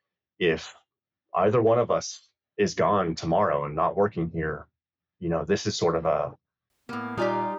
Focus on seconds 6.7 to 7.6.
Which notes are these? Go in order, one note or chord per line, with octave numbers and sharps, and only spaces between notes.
A2 A#3 B3
A#2 G3 D#4 F4 G4 D5 F5 G#5